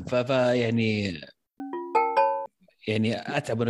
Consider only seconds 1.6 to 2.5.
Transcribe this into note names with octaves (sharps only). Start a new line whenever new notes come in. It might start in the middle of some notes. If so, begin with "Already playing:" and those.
Already playing: C#4
F4
A#4 G5 A5
C#5 A5 B5